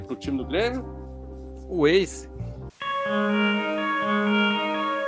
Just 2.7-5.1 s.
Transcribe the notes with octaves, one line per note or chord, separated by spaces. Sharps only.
C#5
G#3
A#4
D#4
C#5
G#3
A#4
D#4
C#5